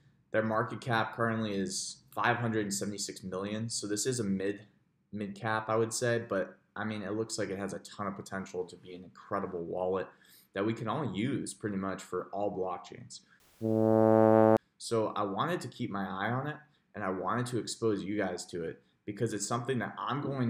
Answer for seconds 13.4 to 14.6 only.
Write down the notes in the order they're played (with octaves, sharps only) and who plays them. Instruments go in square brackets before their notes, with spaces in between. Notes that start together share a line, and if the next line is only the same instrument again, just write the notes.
[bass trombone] A2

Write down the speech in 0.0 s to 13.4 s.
Their market cap currently is 576 million. So this is a mid mid cap, I would say, but I mean, it looks like it has a ton of potential to be an incredible wallet that we can all use pretty much for all blockchains.